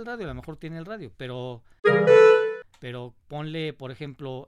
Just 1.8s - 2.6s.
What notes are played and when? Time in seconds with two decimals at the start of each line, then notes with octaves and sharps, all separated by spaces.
1.85 C#3 E3 G3 G#4 A#4
2.07 A4 B4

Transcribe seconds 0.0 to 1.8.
el radio, a lo mejor tiene el radio, pero,